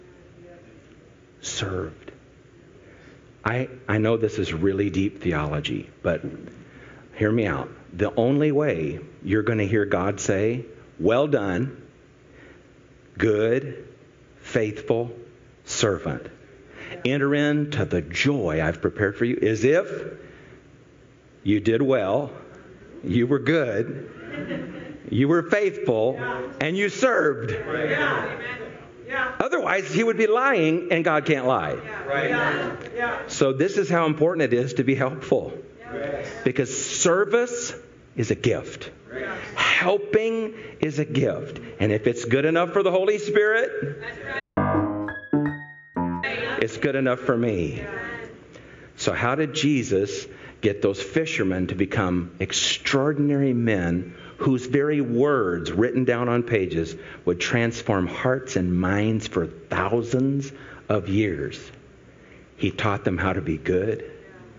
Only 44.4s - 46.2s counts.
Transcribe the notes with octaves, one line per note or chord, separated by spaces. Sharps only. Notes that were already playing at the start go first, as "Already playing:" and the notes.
G1
G#2
G#6
D3
A#6
F2